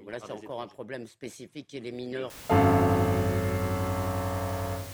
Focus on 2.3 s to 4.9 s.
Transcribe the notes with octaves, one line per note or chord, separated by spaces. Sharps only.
G#1 F#2 A4 F5